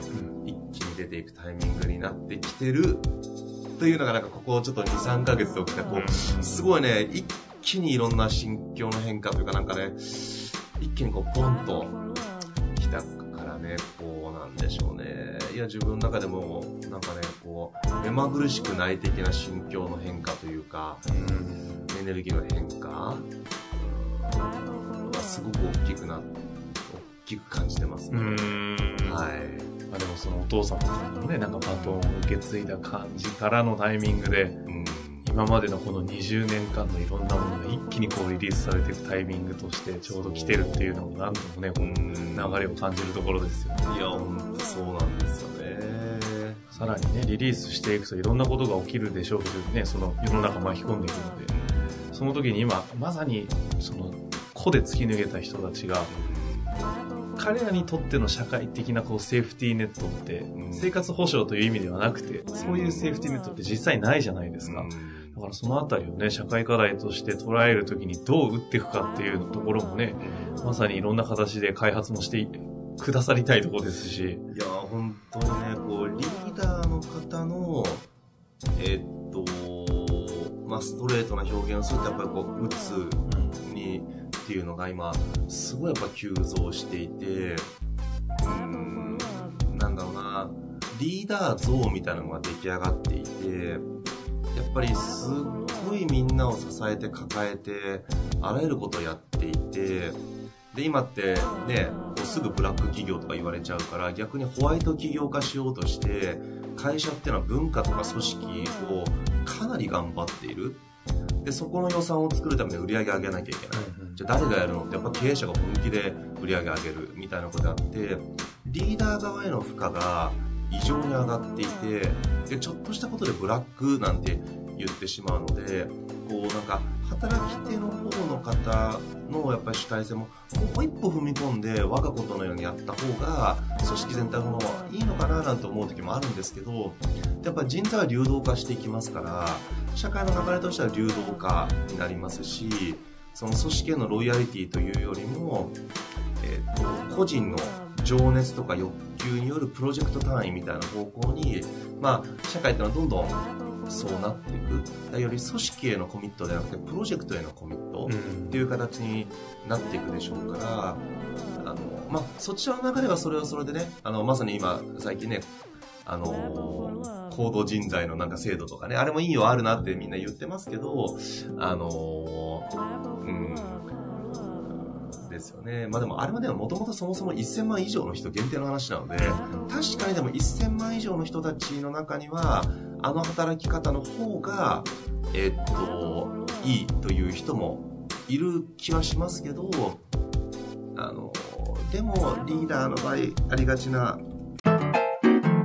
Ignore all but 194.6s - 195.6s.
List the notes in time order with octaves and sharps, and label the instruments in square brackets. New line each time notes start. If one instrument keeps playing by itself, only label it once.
[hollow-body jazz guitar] G#2 E3 A4 E5
F#2 D3
A#4 C5 E5 F5 G#5 A5
A#3 C4 C#4 D#4 F#4 G4
D#3 F3 A3